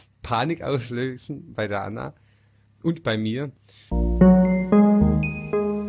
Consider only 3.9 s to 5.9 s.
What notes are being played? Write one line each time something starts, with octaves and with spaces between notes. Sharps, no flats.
A#1
F#3
C7
G#3
D#2
D#7
G#3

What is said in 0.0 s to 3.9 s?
Panik auslösen bei der Anna und bei mir